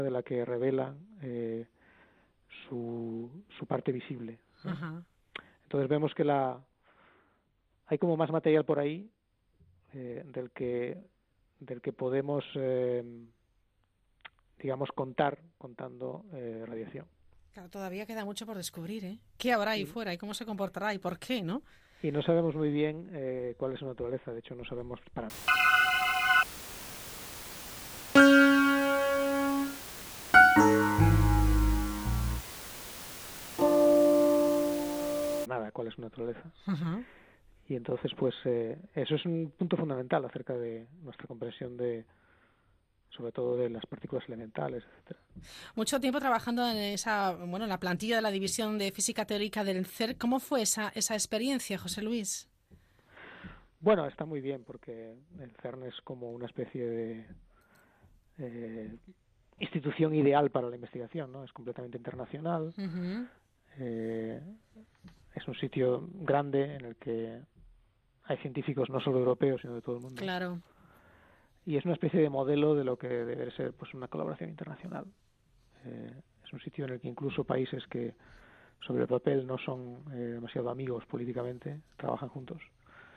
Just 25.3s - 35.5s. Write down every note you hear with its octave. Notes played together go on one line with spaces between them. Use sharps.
F#5 C6 D#6 E6 F#6
C#4 F6 G6
F#5 F6 F#6
G#2 A4 C#5 A#5
G#1 E3 G#5
A#1
F3 D4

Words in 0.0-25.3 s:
de la que revelan eh, su, su parte visible. ¿no? Ajá. Entonces vemos que la hay como más material por ahí eh, del que del que podemos eh, digamos contar contando eh, radiación. Claro, todavía queda mucho por descubrir, ¿eh? ¿Qué habrá ahí fuera y cómo se comportará y por qué, no? Y no sabemos muy bien eh, cuál es su naturaleza, de hecho no sabemos para